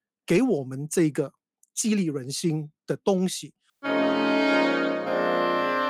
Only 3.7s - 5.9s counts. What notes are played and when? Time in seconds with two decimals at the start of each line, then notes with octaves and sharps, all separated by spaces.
3.84 C3 F3 A3 C#4 D#4
4.45 A#2 F3 G#3
5.05 A#2 F3 G#3 C4 D4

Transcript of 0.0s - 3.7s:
给我们这个激励人心的东西，